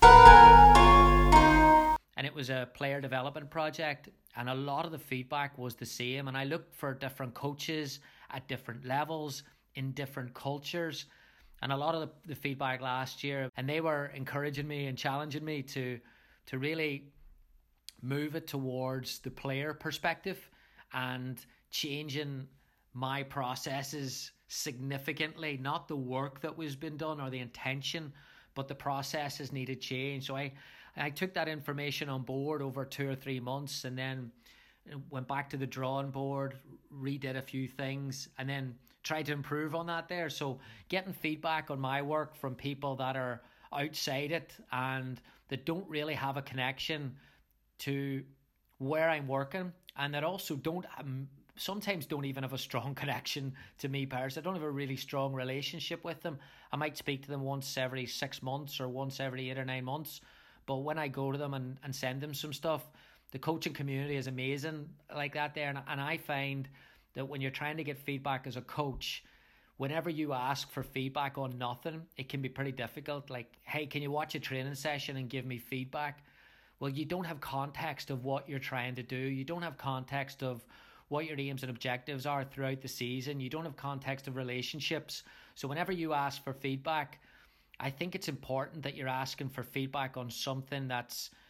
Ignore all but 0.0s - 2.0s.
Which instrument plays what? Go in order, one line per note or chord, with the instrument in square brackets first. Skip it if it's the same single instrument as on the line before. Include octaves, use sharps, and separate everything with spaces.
[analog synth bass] D1 [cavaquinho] A#4 B4 F#5
[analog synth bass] G1 [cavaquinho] A#4 G#5
[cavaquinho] F4 C#5
D#4 C5